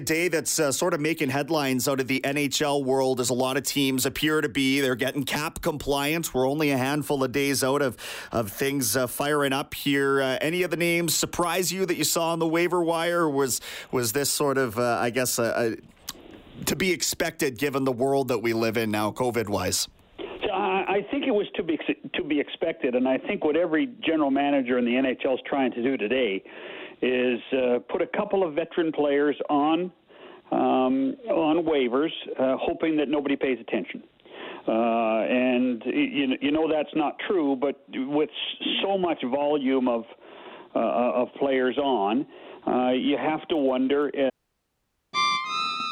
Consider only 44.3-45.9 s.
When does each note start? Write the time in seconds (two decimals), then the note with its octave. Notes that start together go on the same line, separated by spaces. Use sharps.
45.14 C6 D6
45.47 D#6 E6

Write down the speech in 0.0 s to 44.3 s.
a day that's uh, sort of making headlines out of the NHL world, as a lot of teams appear to be. They're getting cap compliance. We're only a handful of days out of of things uh, firing up here. Uh, any of the names surprise you that you saw on the waiver wire? was was this sort of, uh, I guess, a, a, to be expected given the world that we live in now, COVID wise? I think it was to be to be expected, and I think what every general manager in the NHL is trying to do today is uh, put a couple of veteran players on um, on waivers, uh, hoping that nobody pays attention. Uh, and you, you know that's not true, but with so much volume of uh, of players on, uh, you have to wonder uh,